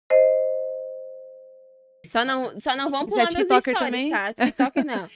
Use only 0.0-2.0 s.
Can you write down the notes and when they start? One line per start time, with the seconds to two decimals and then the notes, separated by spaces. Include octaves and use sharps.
0.10 C5 D#5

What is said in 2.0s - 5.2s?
Só não, só não vão Você é pular meus stories, também? tá? TikTok não.